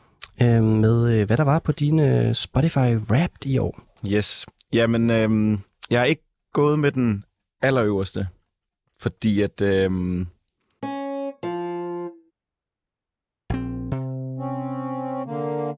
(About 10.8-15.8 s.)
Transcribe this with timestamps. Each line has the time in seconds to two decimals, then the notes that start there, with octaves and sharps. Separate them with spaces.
10.83 C#4
11.43 F3
13.50 A#1 C4
13.92 C3
14.38 C4 C#4
15.26 D3 A#3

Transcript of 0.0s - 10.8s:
øh, med, øh, hvad der var på din øh, Spotify Wrapped i år. Yes. Jamen, øhm, jeg er ikke gået med den allerøverste, fordi at øhm,